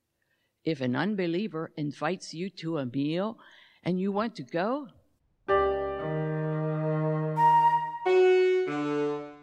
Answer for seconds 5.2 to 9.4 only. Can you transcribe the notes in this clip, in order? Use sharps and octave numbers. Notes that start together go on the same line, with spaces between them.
C#2 G4 D5
D#3
A#5
F#4
D3